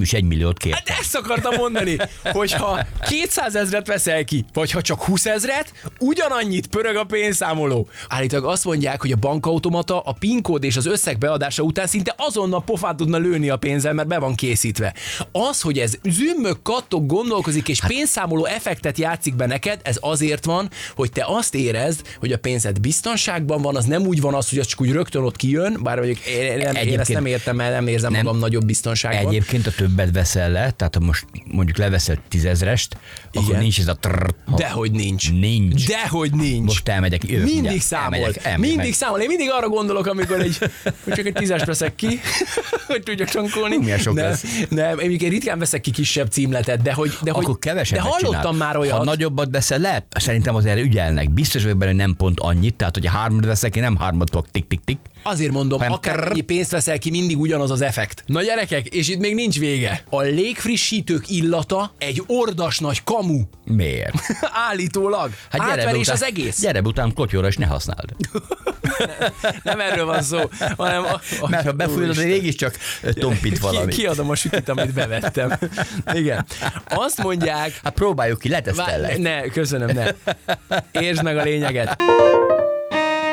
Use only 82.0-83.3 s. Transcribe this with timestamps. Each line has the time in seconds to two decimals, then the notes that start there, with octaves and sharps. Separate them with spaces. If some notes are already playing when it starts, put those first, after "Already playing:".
Already playing: F4
82.08 A#4
82.19 D5
82.25 C5
82.33 A#4
82.42 C5
82.50 D#5
82.58 D5
82.92 D#4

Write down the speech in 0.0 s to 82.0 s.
is egy milliót kér. Hát ezt akartam mondani, hogyha 200 ezret veszel ki, vagy ha csak 20 ezret, ugyanannyit pörög a pénzszámoló. Állítólag azt mondják, hogy a bankautomata a PIN kód és az összeg beadása után szinte azonnal pofát tudna lőni a pénzzel, mert be van készítve. Az, hogy ez zümmög, kattog, gondolkozik és pénzszámoló effektet játszik be neked, ez azért van, hogy te azt érezd, hogy a pénzed biztonságban van, az nem úgy van az, hogy az csak úgy rögtön ott kijön, bár mondjuk én, én, én ezt nem értem, mert nem érzem Nem. magam nagyobb biztonságban. Egyébként, a többet veszel le, tehát ha most mondjuk leveszel tízezrest, akkor Igen. nincs ez a trrr. Dehogy nincs. Nincs. Dehogy nincs. Most elmegyek, jövök mindig mindjárt. számol. Elmegyek, elmegyek mindig meg. számol. Én mindig arra gondolok, amikor egy, hogy csak egy tízes veszek ki, hogy tudjak csankolni. Milyen sok nem, lesz. nem, én ritkán veszek ki kisebb címletet, de hogy, de hogy akkor kevesebbet De hallottam csinál. már olyat. Ha nagyobbat veszel le, szerintem az erre ügyelnek. Biztos vagyok benne, hogy nem pont annyit, tehát hogy hármat veszek, én nem hármat tudok tik-tik-tik. Azért mondom, Hanem akár krrr. ennyi pénzt veszel ki, mindig ugyanaz az effekt. Na gyerekek, és itt még nincs vége. A légfrissítők illata egy ordas nagy kamu. Miért? Állítólag. Hát be Átverés után, az egész. Gyere után kotyóra, és ne használd. Nem erről van szó, hanem... A, a, Mert ha befújod, az mégis csak tompít valami. Ki, kiadom a sütit, amit bevettem. Igen. Azt mondják, Hát próbáljuk ki, letesztellek. ne, köszönöm, ne. Értsd meg a lényeget.